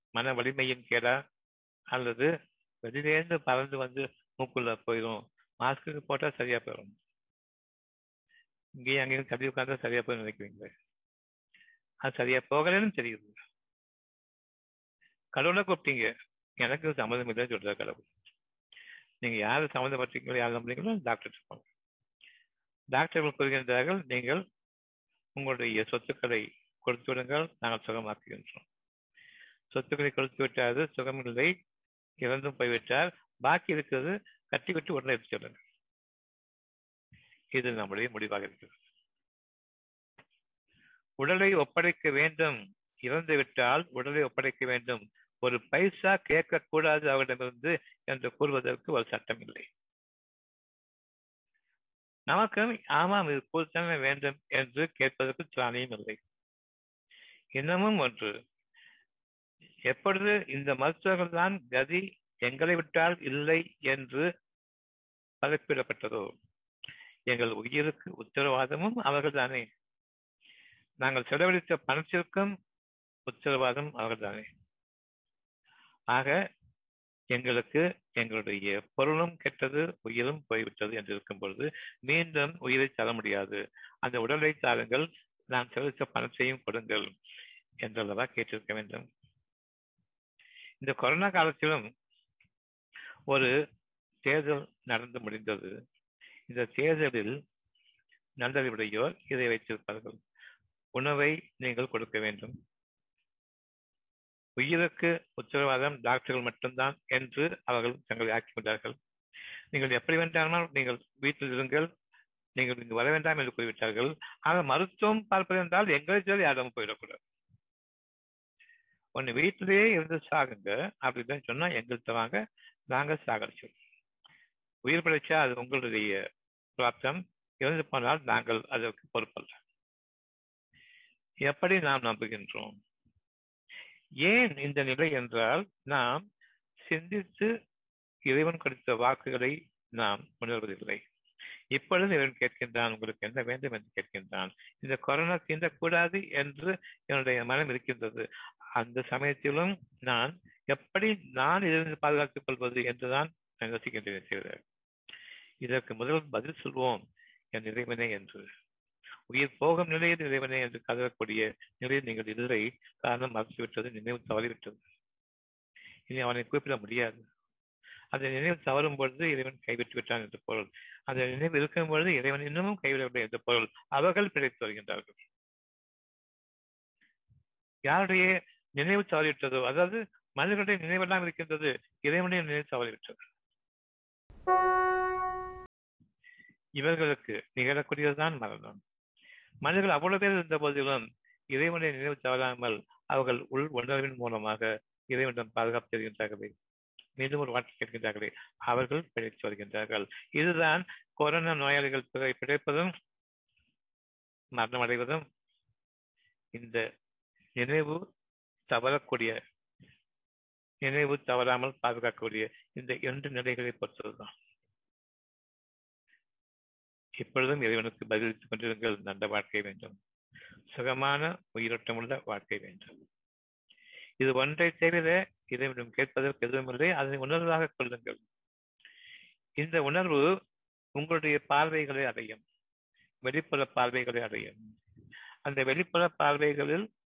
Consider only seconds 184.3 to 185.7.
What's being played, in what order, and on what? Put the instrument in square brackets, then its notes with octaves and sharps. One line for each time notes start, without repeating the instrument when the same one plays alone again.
[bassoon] F#4